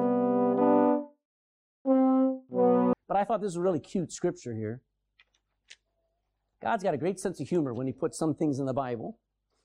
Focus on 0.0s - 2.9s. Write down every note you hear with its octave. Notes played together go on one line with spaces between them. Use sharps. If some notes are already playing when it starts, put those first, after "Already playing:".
Already playing: C3 G3 B3
B3 D4
C4
B2 F#3 B3